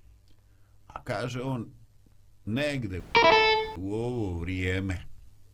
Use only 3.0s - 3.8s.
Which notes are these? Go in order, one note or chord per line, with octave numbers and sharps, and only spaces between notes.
A#4
E4
A4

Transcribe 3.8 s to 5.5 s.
u ovo vrijeme